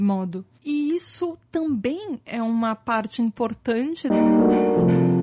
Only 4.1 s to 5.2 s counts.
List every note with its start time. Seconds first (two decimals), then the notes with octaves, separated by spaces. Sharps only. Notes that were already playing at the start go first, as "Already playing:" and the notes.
Already playing: G3 A#3 D#4
4.38 A3 D4 F#4 A#4
4.75 C3 F3 A3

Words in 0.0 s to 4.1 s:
modo. E isso também é uma parte importante